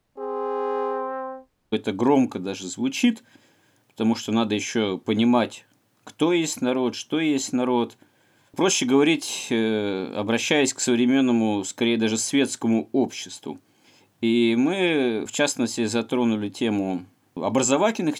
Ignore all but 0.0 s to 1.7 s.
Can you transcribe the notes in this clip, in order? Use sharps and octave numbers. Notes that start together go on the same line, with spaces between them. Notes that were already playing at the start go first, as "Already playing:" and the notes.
C4 G#4